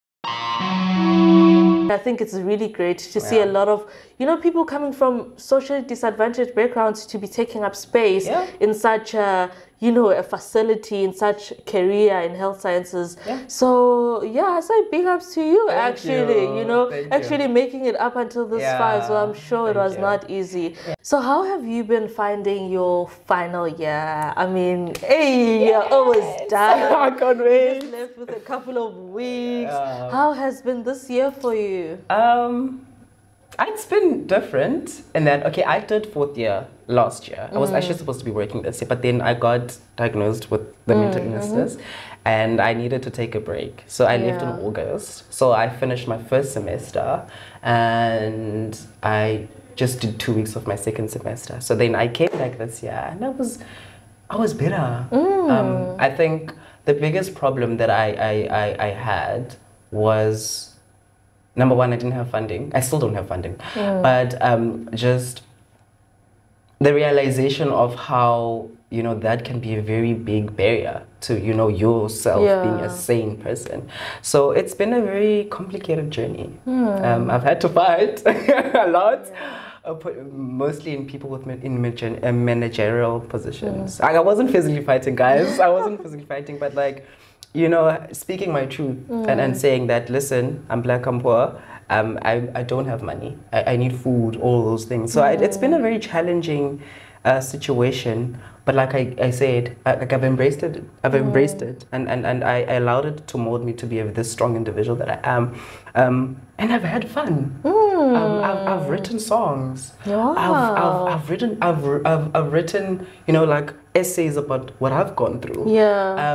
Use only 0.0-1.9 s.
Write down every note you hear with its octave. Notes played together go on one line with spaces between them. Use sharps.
A#5 C6
F#3
E4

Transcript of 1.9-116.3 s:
I think it's really great to see a lot of, you know, people coming from socially disadvantaged backgrounds to be taking up space Yeah. in such a, you know, a facility in such career in health sciences. Yeah. So yeah, I say big ups to you Thank actually, you, you. know, Thank you. actually making it up until this far So. I'm Yeah. sure it was you. not easy. So how have you been finding your final year? I mean, hey, you're almost done. Oh, Can't wait. left with a couple of weeks. Yeah. How has been this year for you? Um, It's been different. And then, okay, I did fourth year last year. I was Mm. actually supposed to be working this year, but then I got diagnosed with the mental Mm-hmm. and I needed to take a break. So I left in August. So I finished my first semester and I just did two weeks of my second semester. So then I came back this year and I was I was better. Mm. Um, I think the biggest problem that I, I, I, I had was number one, I didn't have funding. I still don't have funding. But um, just the realization of how, you know, that can be a very big barrier to, you know, yourself being a sane person. So it's been a very complicated journey. Hmm. Um, I've had to fight a lot. Put- mostly in people with in uh, managerial positions. Hmm. I, I wasn't physically fighting, guys. I wasn't physically fighting, but like, you know, speaking my truth and, Hmm. and saying that, listen, I'm black, I'm poor, um, I, I don't have money, I, I need food, all those things. So it, it's been a very challenging uh, situation. But like I, I said, I, like I've embraced it. I've embraced it, and, and, and I, I allowed it to mold me to be this strong individual that I am. Um, and I've had fun. Um, I've, I've written songs. Wow. I've, I've, I've written I've, I've, I've written you know like essays about what I've gone through. Yeah.